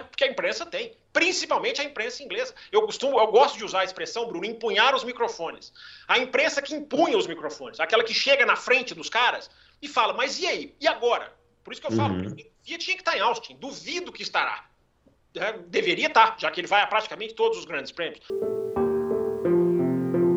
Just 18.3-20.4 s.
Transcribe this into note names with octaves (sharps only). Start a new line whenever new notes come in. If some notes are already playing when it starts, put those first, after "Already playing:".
Already playing: A3 G4
A3
D#2 G4
A3
F3
C3
F3